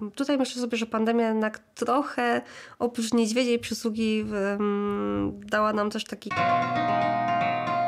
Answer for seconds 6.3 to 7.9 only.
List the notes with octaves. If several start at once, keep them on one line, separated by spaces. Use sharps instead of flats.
F#4
B2 F#3 F4
F4
F4
D#4
G#3
D#4
F4
F#3
F4